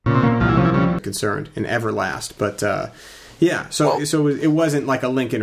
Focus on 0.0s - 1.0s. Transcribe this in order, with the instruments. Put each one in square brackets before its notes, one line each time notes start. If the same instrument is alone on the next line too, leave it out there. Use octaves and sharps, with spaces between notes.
[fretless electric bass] A#2 [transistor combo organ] C#3
[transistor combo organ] C3
[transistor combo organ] C#3 [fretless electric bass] A#3
[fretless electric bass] C2 [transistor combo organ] F3
[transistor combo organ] E3
[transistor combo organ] C#3 [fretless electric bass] F3
[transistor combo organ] E3
[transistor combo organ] C#3 [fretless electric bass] G3